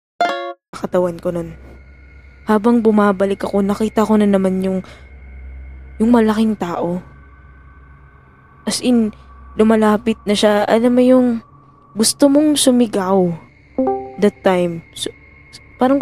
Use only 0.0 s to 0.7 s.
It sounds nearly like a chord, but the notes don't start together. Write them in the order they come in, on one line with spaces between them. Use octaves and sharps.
F5 F4 C#5